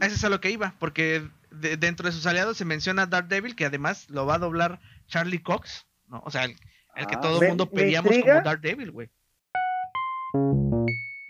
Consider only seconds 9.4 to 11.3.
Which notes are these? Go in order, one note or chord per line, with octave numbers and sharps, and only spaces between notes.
F#5
C6
C#3
C#2
A#2
C#7